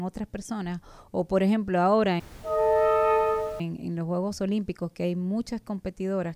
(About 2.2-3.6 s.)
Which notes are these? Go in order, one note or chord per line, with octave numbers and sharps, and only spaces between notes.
A4 D#5